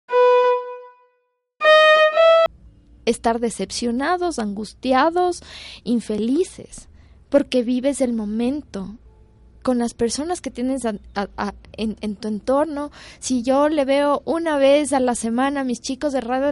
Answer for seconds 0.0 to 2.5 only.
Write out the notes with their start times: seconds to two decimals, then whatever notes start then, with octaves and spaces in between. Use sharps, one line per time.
0.11 B4
1.63 D#5
2.14 E5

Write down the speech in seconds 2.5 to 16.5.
estar decepcionados, angustiados, infelices porque vives el momento con las personas que tienes en, tu entorno. Si yo le veo una vez a la semana a mis chicos de radio de